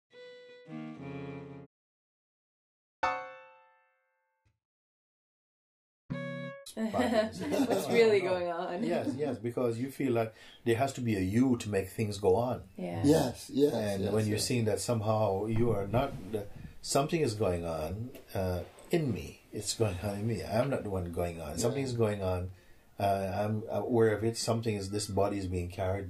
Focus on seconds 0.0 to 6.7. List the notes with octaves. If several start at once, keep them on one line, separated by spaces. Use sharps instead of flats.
B4
D#3 A#3
F2 C#3
C5 F#5 A5 C#6 D#6 E6
C#3 F3 B3 C#5